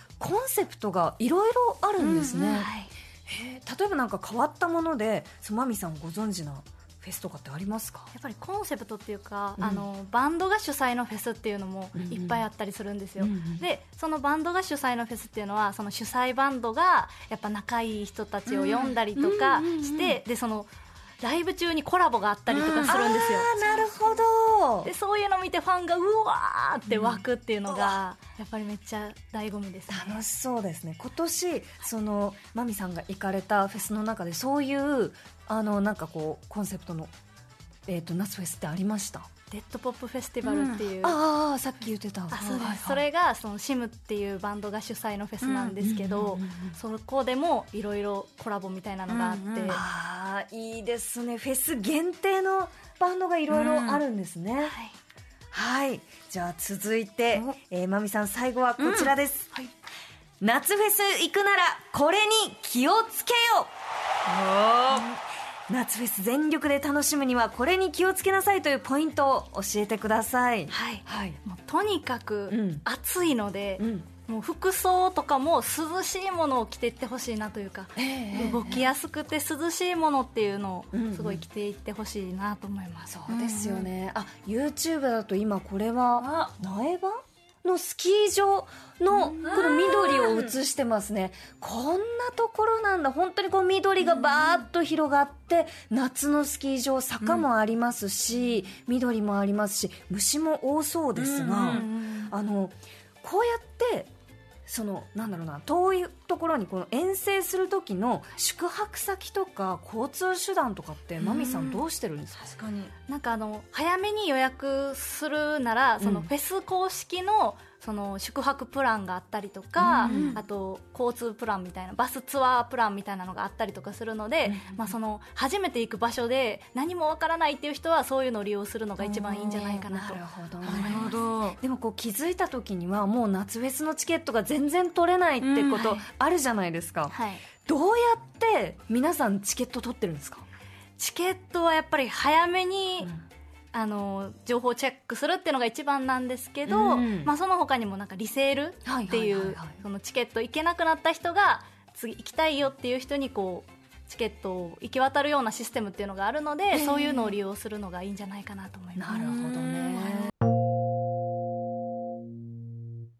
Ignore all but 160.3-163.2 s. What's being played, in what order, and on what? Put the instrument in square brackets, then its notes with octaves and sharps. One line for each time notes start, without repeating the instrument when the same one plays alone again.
[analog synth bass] A#2 [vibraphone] C5 F5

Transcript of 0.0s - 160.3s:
コンセプトがいろいろあるんですね、はい。へー例えばなんか変わったものでそまみさんご存知なフェスとかってありますか？やっぱりコンセプトっていうか、うん。あのバンドが主催のフェスっていうのもいっぱいあったりするんですよ、うんうんでそのバンドが主催のフェスっていうのはその主催バンドがやっぱ仲いい人たちを呼んだりとかして、でそのライブ中にコラボがあったりとかするんですよ、あーなるほど。でそういうの見てファンがうわーって湧くっていうのが、やっぱりめっちゃ醍醐味ですね。楽しそうですね。今年そのまみさんが行かれたフェスの中でそういうあのなんかこうコンセプトの、えー、と夏フェスってありました？デッドポップフェスティバルっていう、ああさっき言ってた。あそうです、はいはい。それがその SiM っていうバンドが主催のフェスなんですけど、そこでもいろいろコラボみたいなのがあって、うんうんああいいですね。フェス限定のバンドがいろいろあるんですね、はい。はい。じゃあ続いてお、えー、まみさん最後はこちらです、はい。夏フェス行くならこれに気をつけよ夏フェス全力で楽しむにはこれに気をつけなさいというポイントを教えてください。はい。はい。もうとにかくうん。暑いので、うん。もう服装とかも涼しいものを着ていってほしいなというか、ええ動きやすくて涼しいものっていうのうんうん。をすごい着ていってほしいなと思います、そうですよね、あ YouTube だと今これは苗場？のスキー場のこの緑を映してますね。こんなところなんだ。本当にこう緑がバーッと広がって夏のスキー場坂もありますし、緑もありますし虫も多そうですが、うんあのこうやってそのなんだろうな遠いところにこの遠征する時の宿泊先とか交通手段とかってマミさんどうしてるんですか、確かに。なんかあの早めに予約するならそのうん。フェス公式のその宿泊プランがあったりとか、うん。あと交通プランみたいなバスツアープランみたいなのがあったりとかするので、まあ、その初めて行く場所で何もわからないっていう人はそういうのを利用するのが一番いいんじゃないかなと。なるほど。ねなるほど。でもこう気づいた時にはもう夏フェスのチケットが全然取れないってことあるじゃないですか、はい、どうやって皆さんチケット取ってるんですか？チケットはやっぱり早めに、あの情報をチェックするっていうのが一番なんですけど、うん。まあ、その他にもなんかリセールってはいうチケット行けなくなった人が次行きたいよっていう人にこうチケットを行き渡るようなシステムっていうのがあるので、そういうのを利用するのがいいんじゃないかなと思います。なるほどね。